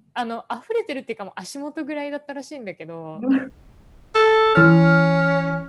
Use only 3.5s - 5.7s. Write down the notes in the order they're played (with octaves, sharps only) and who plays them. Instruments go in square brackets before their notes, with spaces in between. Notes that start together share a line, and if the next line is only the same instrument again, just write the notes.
[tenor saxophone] A4
[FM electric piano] E3 F6 [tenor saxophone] C#4